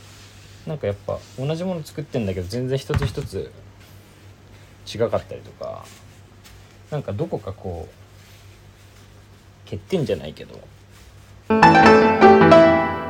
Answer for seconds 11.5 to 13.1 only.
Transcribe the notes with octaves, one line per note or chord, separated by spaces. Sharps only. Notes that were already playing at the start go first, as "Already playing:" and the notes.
Already playing: A3
E3 A5
G5
A3 A4 A5
A3
A3 G4 G5
E3
E4 E5